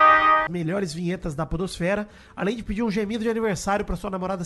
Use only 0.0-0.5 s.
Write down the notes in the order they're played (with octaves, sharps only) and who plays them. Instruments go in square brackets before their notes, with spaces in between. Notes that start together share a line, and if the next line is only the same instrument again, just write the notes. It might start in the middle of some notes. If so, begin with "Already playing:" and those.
Already playing: [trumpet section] G#3 D#4 G4 D#5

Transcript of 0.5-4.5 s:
melhores vinhetas da Podosfera, além de pedir um gemido de aniversário pra sua namorada